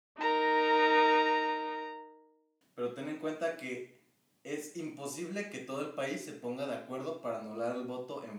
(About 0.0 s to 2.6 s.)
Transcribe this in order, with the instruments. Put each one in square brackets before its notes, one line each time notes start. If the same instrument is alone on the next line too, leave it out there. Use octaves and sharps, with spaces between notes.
[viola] D#4 A#4 [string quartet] A#5